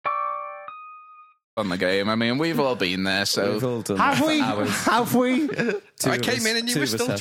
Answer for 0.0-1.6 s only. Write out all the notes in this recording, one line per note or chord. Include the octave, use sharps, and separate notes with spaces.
D5 G5 C#6 D6 E6
D#6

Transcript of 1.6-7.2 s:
on the game. I mean, we've all been there. So We've all done Have that for we? Have we? I came us- in and you were still have.